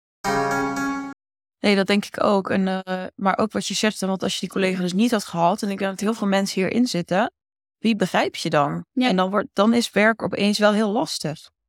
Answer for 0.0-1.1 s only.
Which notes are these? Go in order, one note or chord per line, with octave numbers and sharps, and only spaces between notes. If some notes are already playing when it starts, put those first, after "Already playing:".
C#3 G3 D#4
C#4
C#4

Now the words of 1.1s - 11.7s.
Nee, dat denk ik ook. En, uh, maar ook wat je zegt, want als je die collega dus niet had gehad, en ik denk dat heel veel mensen hierin zitten, wie begrijp je dan? En dan, wordt, dan is werk opeens wel heel lastig.